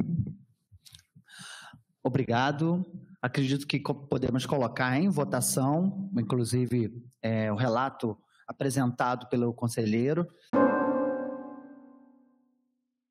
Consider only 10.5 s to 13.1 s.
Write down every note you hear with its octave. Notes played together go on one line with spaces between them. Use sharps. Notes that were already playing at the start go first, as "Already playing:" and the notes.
B3 C#4 D4 C5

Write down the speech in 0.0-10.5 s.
Obrigado. Acredito que podemos colocar em votação, inclusive é, o relato apresentado pelo conselheiro.